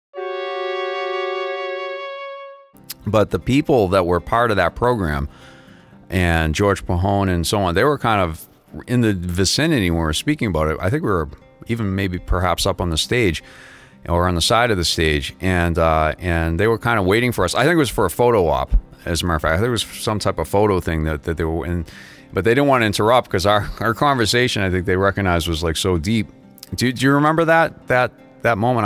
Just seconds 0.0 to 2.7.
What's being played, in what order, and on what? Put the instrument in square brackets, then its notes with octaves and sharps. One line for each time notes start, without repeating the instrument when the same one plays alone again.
[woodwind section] F#4 G4 [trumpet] C#5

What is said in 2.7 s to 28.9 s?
but the people that were part of that program and George Pajon and so on, they were kind of in the vicinity when we were speaking about it. I think we were even maybe perhaps up on the stage or on the side of the stage, and uh, and they were kind of waiting for us. I think it was for a photo op, as a matter of fact. I think it was some type of photo thing that, that they were in, but they didn't want to interrupt because our, our conversation, I think they recognized was like so deep. Do, do you remember that that that moment?